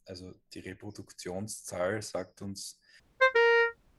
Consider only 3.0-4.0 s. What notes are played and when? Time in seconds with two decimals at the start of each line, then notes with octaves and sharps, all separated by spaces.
3.21 C5
3.35 A#4